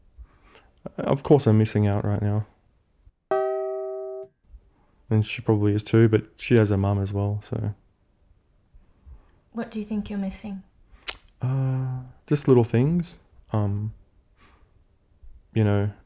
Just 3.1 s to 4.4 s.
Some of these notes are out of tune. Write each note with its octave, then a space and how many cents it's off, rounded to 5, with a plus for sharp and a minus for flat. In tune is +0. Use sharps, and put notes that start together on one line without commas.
G4 -25 D#5 +40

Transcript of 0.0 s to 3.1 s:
Of course, I'm missing out right now,